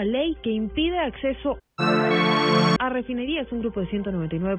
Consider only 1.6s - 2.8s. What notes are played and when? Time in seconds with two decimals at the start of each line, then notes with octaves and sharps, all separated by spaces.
1.78 D3 F3 A3 E6
2.10 C#6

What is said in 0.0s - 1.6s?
ley que impide acceso